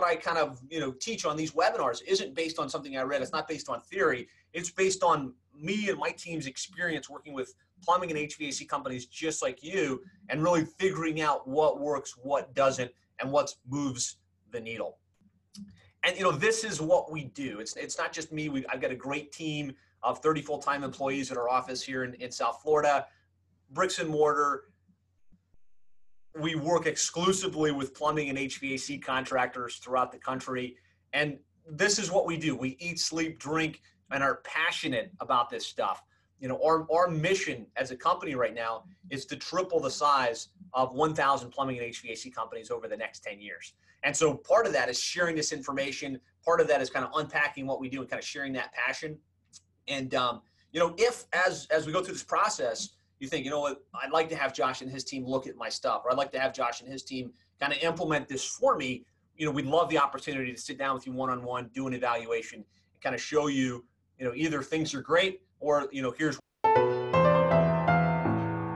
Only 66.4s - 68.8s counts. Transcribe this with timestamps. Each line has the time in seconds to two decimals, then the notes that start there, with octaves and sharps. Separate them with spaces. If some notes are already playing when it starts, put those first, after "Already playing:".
66.64 A4
66.75 B2 B4
67.13 E2 C5
67.25 D5
67.35 C5
67.51 E2 E5
67.88 E2 F5
68.25 A2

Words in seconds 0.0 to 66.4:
I kind of you know teach on these webinars isn't based on something I read. It's not based on theory. It's based on me and my team's experience working with plumbing and HVAC companies just like you, and really figuring out what works, what doesn't, and what moves the needle. And you know this is what we do. It's it's not just me. We, I've got a great team of 30 full-time employees at our office here in, in South Florida. Bricks and mortar. We work exclusively with plumbing and HVAC contractors throughout the country. And this is what we do. We eat, sleep, drink, and are passionate about this stuff. You know, our, our mission as a company right now is to triple the size of 1,000 plumbing and HVAC companies over the next 10 years. And so part of that is sharing this information. Part of that is kind of unpacking what we do and kind of sharing that passion. And um, you know, if as as we go through this process, you think, you know what, I'd like to have Josh and his team look at my stuff, or I'd like to have Josh and his team kind of implement this for me. You know, we'd love the opportunity to sit down with you one on one, do an evaluation, and kind of show you, you know, either things are great or you know, here's